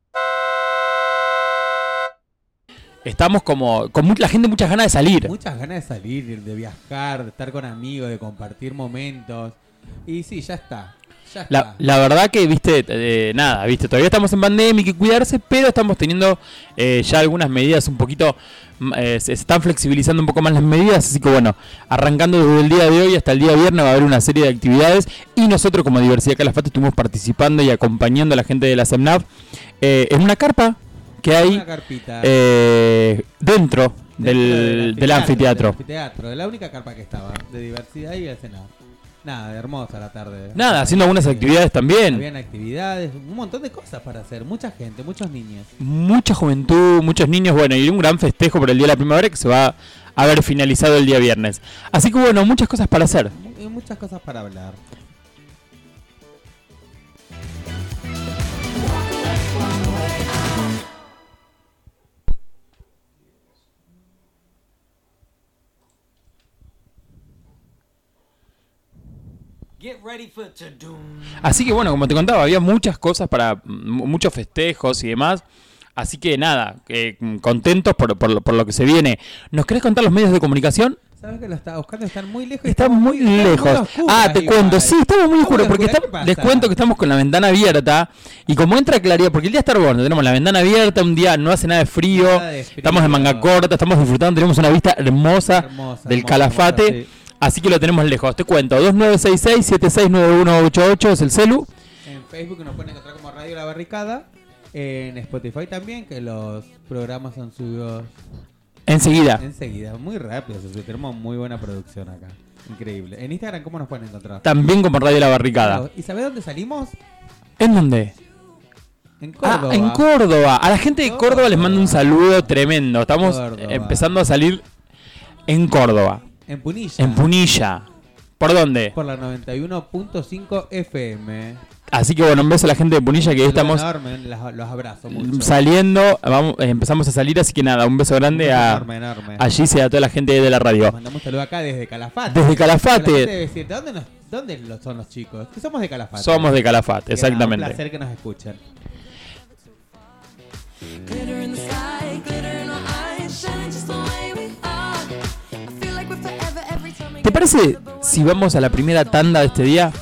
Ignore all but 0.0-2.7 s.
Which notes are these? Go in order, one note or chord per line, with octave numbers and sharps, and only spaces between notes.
C5 E5 F#5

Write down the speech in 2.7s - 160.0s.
estamos como. con la gente muchas ganas de salir. Muchas ganas de salir, de viajar, de estar con amigos, de compartir momentos. Y sí, ya está. Ya está. La, la verdad que, viste, eh, nada, viste, todavía estamos en pandemia, hay que cuidarse, pero estamos teniendo eh, ya algunas medidas un poquito, mm, eh, se están flexibilizando un poco más las medidas, así que bueno, arrancando desde el día de hoy hasta el día viernes va a haber una serie de actividades y nosotros como Diversidad Calafate estuvimos participando y acompañando a la gente de la SEMNAV eh, en una carpa que hay eh, dentro del, del anfiteatro. Del anfiteatro, de la única carpa que estaba, de diversidad y de. Nada, hermosa la tarde. Nada, haciendo algunas actividades también. Habían actividades, un montón de cosas para hacer, mucha gente, muchos niños. mucha juventud, muchos niños, bueno, y un gran festejo por el Día de la Primavera que se va a haber finalizado el día viernes. Así que bueno, muchas cosas para hacer. Y muchas cosas para hablar. Así que bueno, como te contaba, había muchas cosas para mm, muchos festejos y demás. Así que nada, eh, mm, contentos por, por lo- por lo que se viene. ¿Nos querés contar los medios de comunicación? ¿Sabes que lo estaba buscando? Están muy lejos. Está estamos muy lejos. oscuras ah, te igual. cuento, sí, estamos muy oscuros porque está- ¿qué les cuento que estamos con la ventana abierta y como entra claridad, porque el día está hermoso, tenemos la ventana abierta, un día no hace nada de frío, Nada de frío. estamos en manga corta, estamos disfrutando, tenemos una vista hermosa, Hermosa, del hermosa, Calafate, hermosa, sí. Así que lo tenemos lejos. Te cuento, 2966-769188 es el celu. En Facebook nos pueden encontrar como Radio La Barricada. En Spotify también, que los programas son subidos Enseguida. enseguida. Muy rápido, se sube. tenemos muy buena producción acá. Increíble. En Instagram, ¿cómo nos pueden encontrar? También como Radio La Barricada. ¿Y sabés dónde salimos? ¿En dónde? En Ah, Córdoba. en Córdoba. A la gente de Córdoba les mando un saludo tremendo. Estamos Córdoba. empezando a salir en Córdoba. En Punilla. En Punilla. ¿Por dónde? Por la 91.5 FM. Así que bueno, un beso a la gente de Punilla que ahí Saludo estamos enorme, las- los abrazo mucho. saliendo. Vamos, eh, empezamos a salir, así que nada, un beso grande Un beso a, enorme, enorme. a Gise y a toda la gente de la radio. Mandamos saludo acá desde Calafate. Desde Calafate. debe decir, ¿de dónde, nos- dónde lo- son los chicos? Que somos de Calafate. Somos de Calafate, Que nada, Un exactamente. placer que nos escuchen. Parece si vamos a la primera tanda de este día?